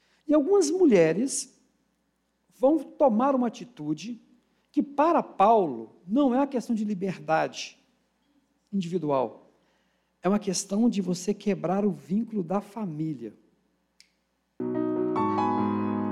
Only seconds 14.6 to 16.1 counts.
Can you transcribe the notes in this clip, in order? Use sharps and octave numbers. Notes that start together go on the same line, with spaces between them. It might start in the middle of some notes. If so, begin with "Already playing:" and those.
Already playing: B2 F#3 D#4
D#4
F#3
G#2 A5 C#6
B3 G#5 B5
G#2
B3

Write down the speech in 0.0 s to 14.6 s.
E algumas mulheres vão tomar uma atitude que para Paulo não é uma questão de liberdade, individual. É uma questão de você quebrar o vínculo da família.